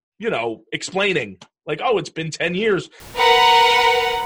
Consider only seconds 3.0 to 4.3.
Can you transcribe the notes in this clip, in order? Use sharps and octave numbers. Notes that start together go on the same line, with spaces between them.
A#4 B4 F#5